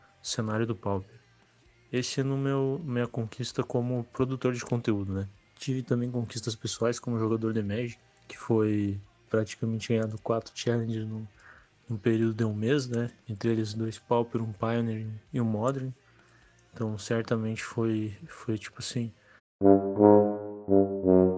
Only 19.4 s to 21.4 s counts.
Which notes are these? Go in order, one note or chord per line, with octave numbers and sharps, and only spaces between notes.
G2
G#2
G2
F#2